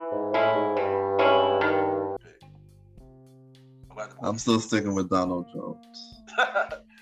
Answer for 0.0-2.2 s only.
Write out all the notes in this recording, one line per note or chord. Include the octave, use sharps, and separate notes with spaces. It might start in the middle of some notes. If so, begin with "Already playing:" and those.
Already playing: E3
G#2
A2 G#3 C#4 E4
G#2
G2 E3
G#3 C#4 E4
D#3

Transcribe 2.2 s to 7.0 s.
pick. I'm have to go I'm still sticking with Donell Jones.